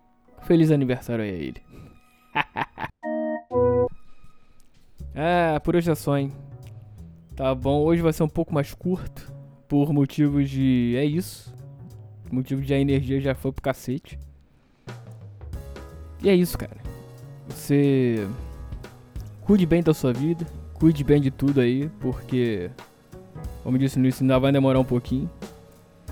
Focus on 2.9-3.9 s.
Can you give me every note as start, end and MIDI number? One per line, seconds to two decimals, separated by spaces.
3.04 3.35 58
3.04 3.35 63
3.04 3.35 75
3.52 3.83 41
3.52 3.83 46
3.52 3.83 59
3.52 3.82 71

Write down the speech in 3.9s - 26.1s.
ah, por hoje é só, hein? Tá bom, hoje vai ser um pouco mais curto. Por motivos de. É isso. Motivo de a energia já foi pro cacete. E é isso, cara. Você. Cuide bem da sua vida. Cuide bem de tudo aí, porque. Como disse no início, ainda vai demorar um pouquinho.